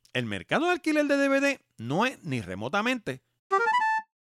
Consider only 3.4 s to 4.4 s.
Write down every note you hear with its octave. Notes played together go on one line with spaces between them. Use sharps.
G4
A#4
A5
B5
A5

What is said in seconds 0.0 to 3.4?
el mercado de alquiler de DVD no es ni remotamente